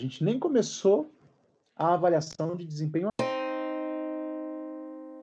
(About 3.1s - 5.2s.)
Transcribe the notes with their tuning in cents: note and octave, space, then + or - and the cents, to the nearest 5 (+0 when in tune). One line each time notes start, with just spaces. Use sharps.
C4 +0 D#4 +0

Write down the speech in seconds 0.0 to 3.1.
gente nem começou a avaliação de desempenho